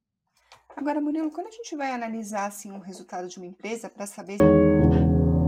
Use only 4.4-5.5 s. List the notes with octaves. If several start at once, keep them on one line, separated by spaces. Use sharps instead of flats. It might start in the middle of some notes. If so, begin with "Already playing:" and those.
Already playing: E2 D#3 G#3 C#5
E1 E2 C#3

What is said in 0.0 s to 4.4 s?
Agora, Murilo, quando a gente vai analisar assim, o resultado de uma empresa para saber